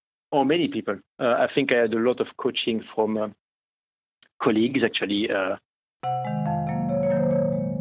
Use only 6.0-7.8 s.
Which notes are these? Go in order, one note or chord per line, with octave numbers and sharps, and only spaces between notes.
C3 F#5
D#3 G#3
F2 F5
C3 F#3 A#3
C3 C#5
C#5
D#3 F#3 A#3
C5
A#2 C#5
G#3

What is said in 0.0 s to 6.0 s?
Oh, many people. Uh, I think I had a lot of coaching from uh, colleagues, actually, uh,